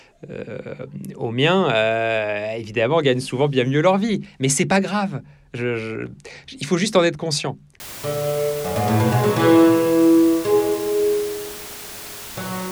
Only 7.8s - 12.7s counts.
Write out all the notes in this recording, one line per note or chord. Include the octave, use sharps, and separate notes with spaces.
D3
F#2
G#2
A2
B2
G#3
F#3
E3
G#3
F#3